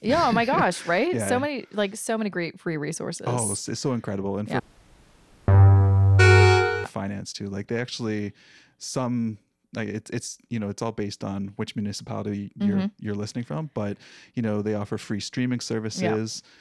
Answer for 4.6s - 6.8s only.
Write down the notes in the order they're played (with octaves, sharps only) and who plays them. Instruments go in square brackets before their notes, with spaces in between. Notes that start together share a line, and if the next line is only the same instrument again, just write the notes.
[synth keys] G2
[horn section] F#4 G#4 A#4